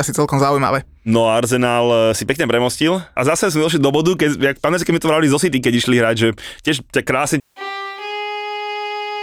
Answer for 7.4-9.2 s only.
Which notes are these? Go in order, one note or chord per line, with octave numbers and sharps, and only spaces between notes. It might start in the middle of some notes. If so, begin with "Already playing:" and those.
G4
G#4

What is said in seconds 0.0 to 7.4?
asi celkom zaujímavé. No a Arsenal e, si pekne premostil a zase sme došli do bodu, keď, jak, pamätáte, keď my to vrali zo City, keď išli hrať, že tiež ťa krásne